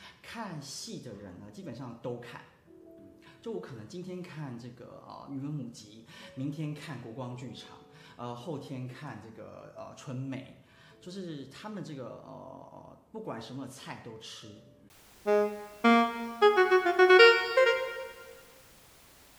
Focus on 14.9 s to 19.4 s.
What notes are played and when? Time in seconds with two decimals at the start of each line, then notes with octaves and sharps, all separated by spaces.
15.27 G#3
15.84 A#3
16.42 G#4
16.57 F#4
16.71 F#4
16.86 F4
16.99 F#4
17.09 F#4
17.19 A#4
17.57 C5
17.66 A#4